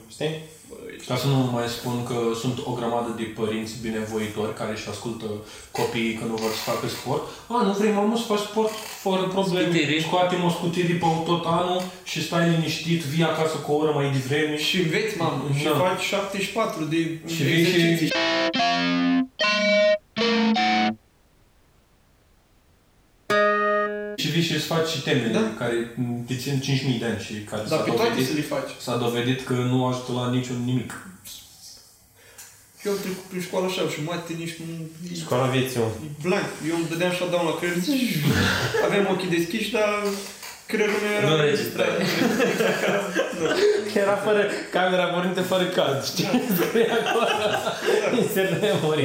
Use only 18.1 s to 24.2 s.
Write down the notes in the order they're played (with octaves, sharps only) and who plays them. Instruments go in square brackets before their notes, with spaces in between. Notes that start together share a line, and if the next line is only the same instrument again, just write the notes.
[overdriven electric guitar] E4 C5
C4 F5
D#5 C6
A3 A#4
A2 F#5
[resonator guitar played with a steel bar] G#3 [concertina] D#5